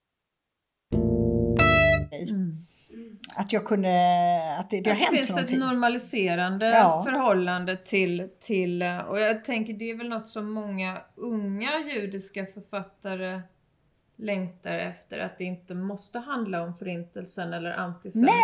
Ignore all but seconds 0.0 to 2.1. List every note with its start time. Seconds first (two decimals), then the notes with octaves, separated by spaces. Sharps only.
0.92 A1 E2 A#2 A3
1.60 D2 G2 D3 E5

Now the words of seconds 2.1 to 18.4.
i. Mm. Att jag kunde, att det, det har hänt Det finns någonting. ett normaliserande ja. förhållande till, till, och jag tänker det är väl något som många unga judiska författare längtar efter att det inte måste handla om förintelsen eller antisemitism.